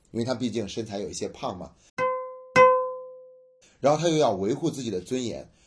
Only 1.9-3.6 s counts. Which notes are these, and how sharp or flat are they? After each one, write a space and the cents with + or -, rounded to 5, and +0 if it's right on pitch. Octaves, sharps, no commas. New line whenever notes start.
C5 -35
C5 -40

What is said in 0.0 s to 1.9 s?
因为他毕竟身材有一些胖嘛，